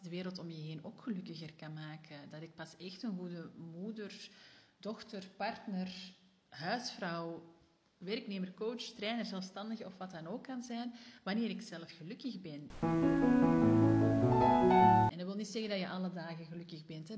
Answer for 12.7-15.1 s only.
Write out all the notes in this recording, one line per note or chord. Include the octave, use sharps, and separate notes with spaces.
E3
C#4
B3
E3
A2
C#4
A3
B2
A5
B3 E5 G#5
F#3
F#5 A5
A2